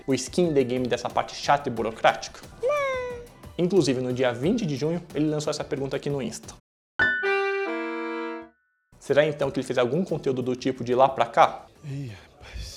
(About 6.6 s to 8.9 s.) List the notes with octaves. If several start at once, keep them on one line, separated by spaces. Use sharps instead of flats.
F#6 A6
G4
A#3 E4